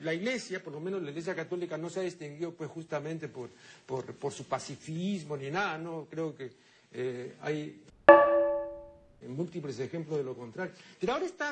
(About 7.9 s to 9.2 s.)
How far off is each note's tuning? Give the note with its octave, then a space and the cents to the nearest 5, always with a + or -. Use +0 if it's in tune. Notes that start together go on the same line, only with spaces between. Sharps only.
E4 +35 D5 -35 A5 -15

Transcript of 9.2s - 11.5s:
múltiples ejemplos de lo contrario. Pero ahora está